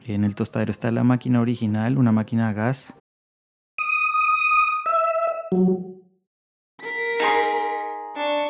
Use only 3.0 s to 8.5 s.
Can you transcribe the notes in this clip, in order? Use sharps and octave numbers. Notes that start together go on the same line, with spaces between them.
D#6
E5
F#3
A#4 B6
D#4 G#4 C6
D4 C#6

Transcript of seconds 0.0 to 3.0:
En el tostadero está la máquina original, una máquina a gas.